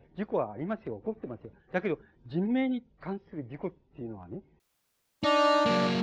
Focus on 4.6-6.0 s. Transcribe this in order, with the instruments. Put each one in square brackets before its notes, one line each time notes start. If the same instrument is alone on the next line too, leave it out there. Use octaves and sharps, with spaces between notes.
[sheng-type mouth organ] D4 [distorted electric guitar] D#4
[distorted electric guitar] F#3 A#3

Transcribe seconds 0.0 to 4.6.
事故はありますよ。起こってますよ。だけど、人命に関する事故っていうのはね、